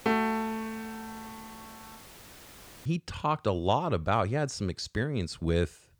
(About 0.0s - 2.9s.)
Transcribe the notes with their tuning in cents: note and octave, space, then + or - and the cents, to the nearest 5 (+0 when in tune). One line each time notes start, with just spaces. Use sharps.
A3 +10 F#4 +0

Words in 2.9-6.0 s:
he talked a lot about. He had some experience with